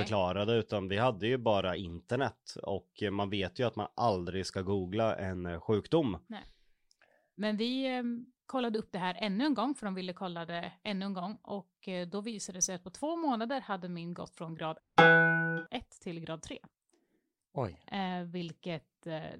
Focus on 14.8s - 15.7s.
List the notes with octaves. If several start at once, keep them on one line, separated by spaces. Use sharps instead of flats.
E3